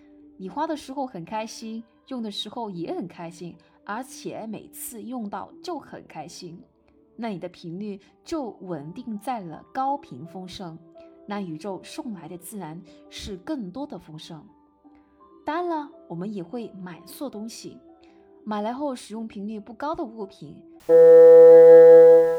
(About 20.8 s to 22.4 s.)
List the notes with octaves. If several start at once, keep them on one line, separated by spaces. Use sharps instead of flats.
E3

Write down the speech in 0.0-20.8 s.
你花的时候很开心，用的时候也很开心，而且每次用到就很开心。那你的频率就稳定在了高频丰盛，那宇宙送来的自然是更多的丰盛。当然了，我们也会买错东西，买来后使用频率不高的物品，